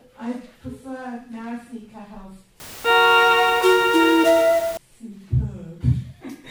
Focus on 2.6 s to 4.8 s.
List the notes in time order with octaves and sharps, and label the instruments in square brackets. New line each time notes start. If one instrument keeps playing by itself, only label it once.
[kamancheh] F#4 A#4
[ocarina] F#4 [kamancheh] A#4
[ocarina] E4
E5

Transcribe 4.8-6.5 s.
superb,